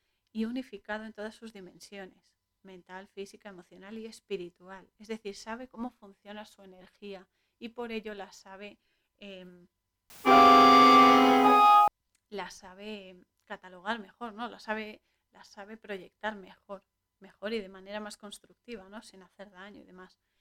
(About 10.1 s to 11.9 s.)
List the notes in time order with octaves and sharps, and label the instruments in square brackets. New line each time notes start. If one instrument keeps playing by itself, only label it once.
[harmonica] B3 C4 G#4 [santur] G4 F5 [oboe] D6
[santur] G#5 [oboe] D#6